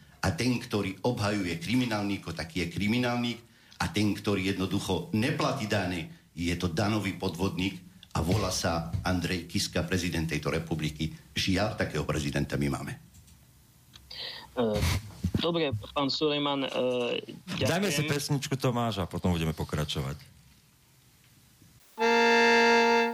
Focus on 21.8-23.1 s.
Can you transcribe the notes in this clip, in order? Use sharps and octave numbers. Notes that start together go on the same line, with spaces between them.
A#3 A5